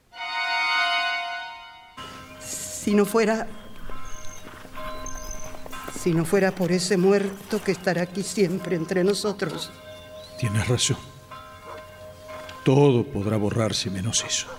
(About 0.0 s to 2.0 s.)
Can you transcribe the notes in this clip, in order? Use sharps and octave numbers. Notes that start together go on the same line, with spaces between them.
F5 F#5 A#5 C6 D#6 F#6